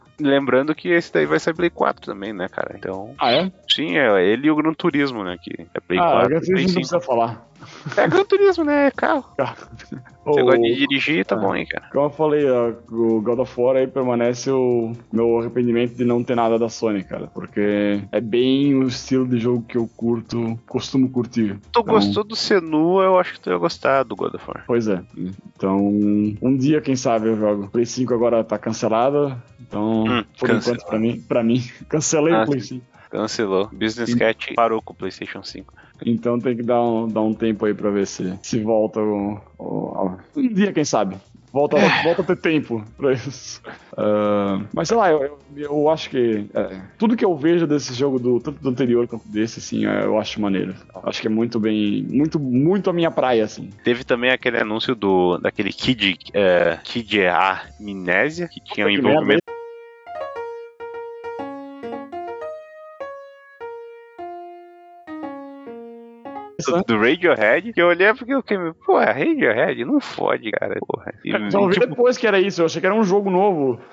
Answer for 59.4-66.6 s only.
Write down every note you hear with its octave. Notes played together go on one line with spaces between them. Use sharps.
A#4
F5
D#5
C#5
A#4
A#4
A#4
A#4
C#4
A#3
C#4
F4
A#4
D#5
C#5
A#4
F4
D#4
C#4
A#3
C#4
G#4